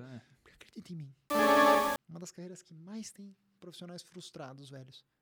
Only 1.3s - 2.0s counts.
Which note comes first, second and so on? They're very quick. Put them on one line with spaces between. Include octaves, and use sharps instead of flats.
D4 A3 G#4 C#4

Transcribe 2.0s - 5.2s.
uma das carreiras que mais tem profissionais frustrados, velhos,